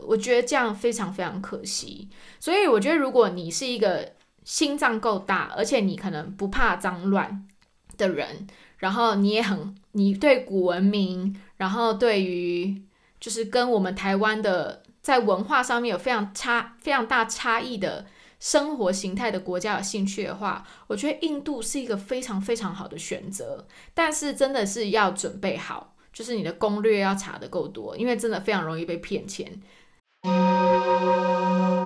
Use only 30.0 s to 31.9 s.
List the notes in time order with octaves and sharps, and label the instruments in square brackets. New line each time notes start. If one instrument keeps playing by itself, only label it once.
[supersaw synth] F#3 D#6 [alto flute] C5 [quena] A#5